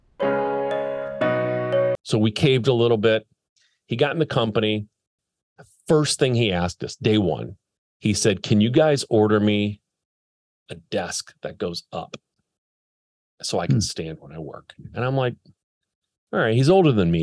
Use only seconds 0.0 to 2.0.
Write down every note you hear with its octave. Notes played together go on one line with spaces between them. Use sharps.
C#3 G#3 C#4 G#4 B4 C#5
D#5
B2 F#3 B3 D#4 F#4 D#5
C#5